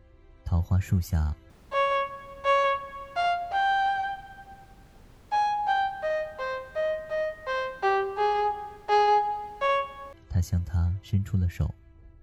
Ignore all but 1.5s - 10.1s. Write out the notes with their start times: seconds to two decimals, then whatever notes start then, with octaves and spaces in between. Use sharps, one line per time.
1.73 C#5
2.45 C#5
3.16 F5
3.52 G5
5.32 G#5
5.67 G5
6.03 D#5
6.39 C5
6.75 D#5
7.10 D#5
7.47 C5
7.83 G4
8.17 G#4
8.89 G#4
9.61 C#5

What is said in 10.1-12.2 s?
他向他伸出了手，